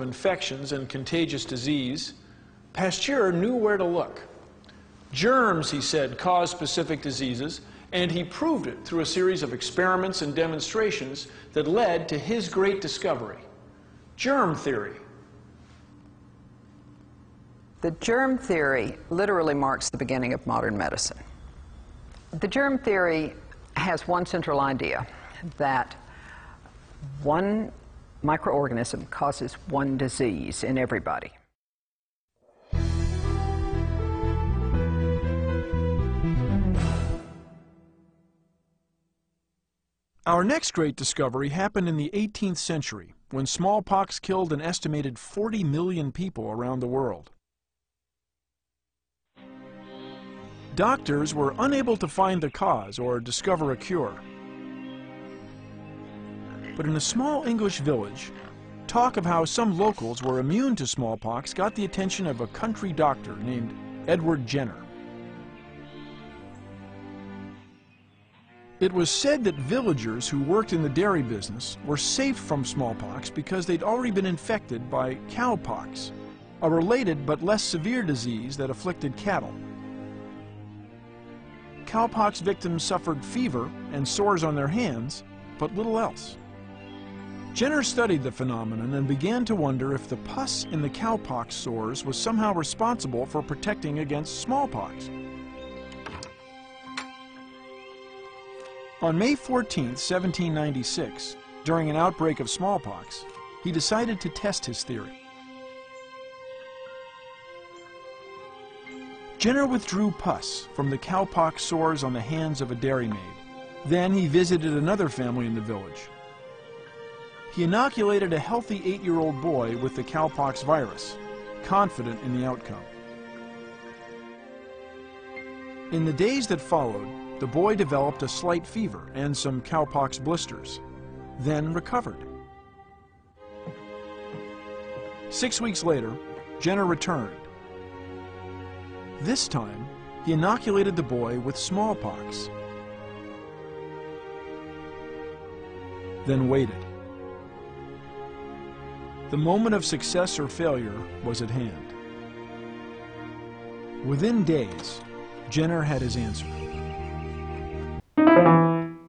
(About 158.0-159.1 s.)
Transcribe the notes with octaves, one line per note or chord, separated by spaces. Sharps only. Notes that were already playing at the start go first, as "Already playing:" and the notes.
D#4
E4
F3
E3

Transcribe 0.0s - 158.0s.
infections and contagious disease, Pasteur knew where to look. Germs, he said, cause specific diseases, and he proved it through a series of experiments and demonstrations that led to his great discovery germ theory. The germ theory literally marks the beginning of modern medicine. The germ theory has one central idea that one microorganism causes one disease in everybody. Our next great discovery happened in the 18th century when smallpox killed an estimated 40 million people around the world. Doctors were unable to find the cause or discover a cure. But in a small English village, talk of how some locals were immune to smallpox got the attention of a country doctor named Edward Jenner. It was said that villagers who worked in the dairy business were safe from smallpox because they'd already been infected by cowpox, a related but less severe disease that afflicted cattle. Cowpox victims suffered fever and sores on their hands, but little else. Jenner studied the phenomenon and began to wonder if the pus in the cowpox sores was somehow responsible for protecting against smallpox. On May 14, 1796, during an outbreak of smallpox, he decided to test his theory. Jenner withdrew pus from the cowpox sores on the hands of a dairymaid. Then he visited another family in the village. He inoculated a healthy eight-year-old boy with the cowpox virus, confident in the outcome. In the days that followed, the boy developed a slight fever and some cowpox blisters, then recovered. Six weeks later, Jenner returned. This time, he inoculated the boy with smallpox, then waited. The moment of success or failure was at hand. Within days, Jenner had his answer.